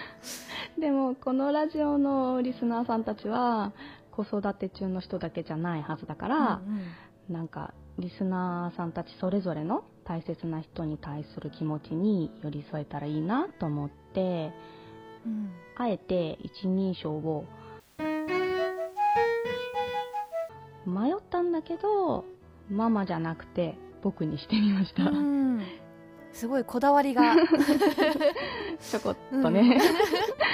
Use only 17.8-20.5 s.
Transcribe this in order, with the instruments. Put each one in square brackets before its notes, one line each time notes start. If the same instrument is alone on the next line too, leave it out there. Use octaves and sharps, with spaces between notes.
[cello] D#4
F#4
[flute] E5
E5
G#5
[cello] A#4
B4
[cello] B4 [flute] G#5
[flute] G#5
G#5
E5